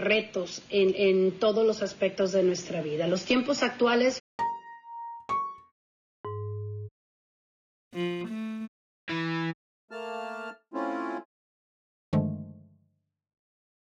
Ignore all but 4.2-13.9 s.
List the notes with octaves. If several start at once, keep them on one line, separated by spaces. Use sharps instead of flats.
A#5
C#6
G#2
F3
A3
E3
A3 A#3 A5 F6
A3 C4 C#4 E4 F4
G2 D3 D#3 F3 G#3 A3